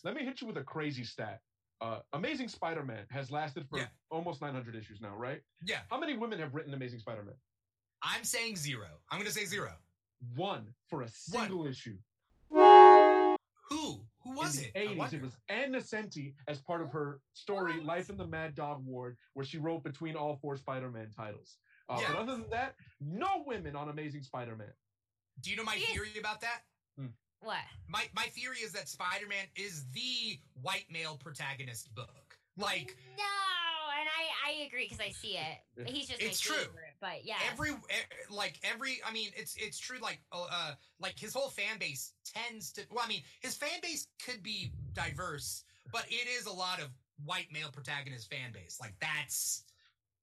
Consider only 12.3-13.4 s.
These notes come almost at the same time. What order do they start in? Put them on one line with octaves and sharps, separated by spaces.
D#4 F#4 G#4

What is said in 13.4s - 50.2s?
Who? Who was in it? the I 80s, it was Ann Nocenti as part of her story What? Life in the Mad Dog Ward, where she wrote between all four Spider-Man titles. Uh, Yeah. But other than that, no women on Amazing Spider-Man. Do you know my theory about that? What? My my theory is that Spider-Man is the white male protagonist book. Like No, and I I agree because I see it. He's just It's my true. favorite, but yeah. every like every I mean it's it's true like uh, uh like his whole fan base tends to well I mean his fan base could be diverse, but it is a lot of white male protagonist fan base. Like that's